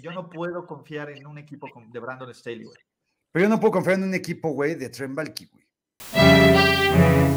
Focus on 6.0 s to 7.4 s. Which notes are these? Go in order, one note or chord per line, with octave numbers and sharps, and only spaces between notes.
F2 C#3 G3 E5
G4
F2 C#3 E3